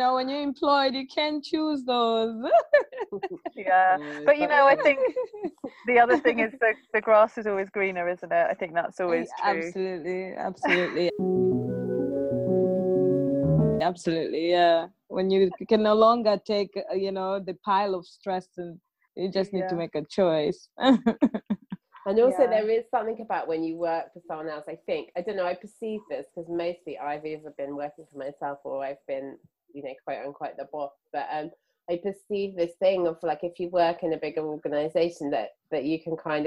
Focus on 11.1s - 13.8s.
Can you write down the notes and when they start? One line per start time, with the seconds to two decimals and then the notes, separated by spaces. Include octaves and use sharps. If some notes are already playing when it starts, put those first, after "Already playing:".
Already playing: G#4
11.19 F#3
11.35 B2
11.51 B2
11.61 A4
11.67 F#3 B4
11.83 G#4 B4
11.99 C#4
12.10 C#5
12.15 G#4
12.31 B2
12.47 F#3
12.63 F#3
12.78 F#3
12.95 C#3
13.10 C#3
13.27 C#3
13.43 D#2
13.58 A3 D#5